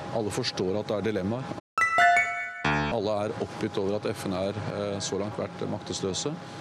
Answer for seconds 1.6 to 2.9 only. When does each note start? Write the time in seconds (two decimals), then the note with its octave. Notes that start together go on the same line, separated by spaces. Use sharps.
1.78 E6 B6
1.98 F5 F#6 A6
2.17 C#7
2.65 D2